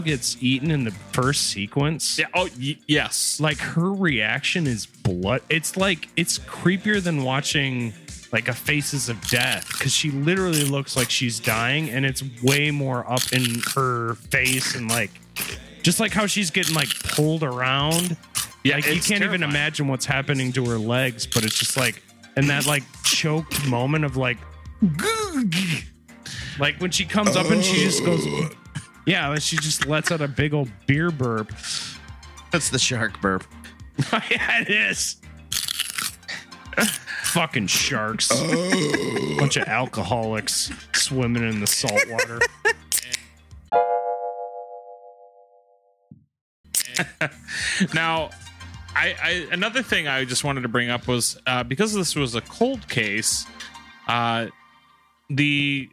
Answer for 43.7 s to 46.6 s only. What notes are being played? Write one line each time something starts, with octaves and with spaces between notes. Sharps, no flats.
B4 D5 F5 G#5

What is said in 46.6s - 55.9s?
Now, I, I another thing I just wanted to bring up was uh, because this was a cold case, uh, the